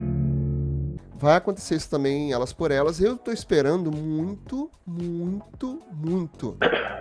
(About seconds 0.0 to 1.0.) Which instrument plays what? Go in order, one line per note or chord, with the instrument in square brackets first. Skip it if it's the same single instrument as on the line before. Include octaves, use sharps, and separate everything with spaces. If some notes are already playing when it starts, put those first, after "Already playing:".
Already playing: [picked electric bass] D2 C#3 F3 A3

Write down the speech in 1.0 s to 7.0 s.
Vai acontecer isso também Elas por Elas. Eu tô esperando muito, muito, muito.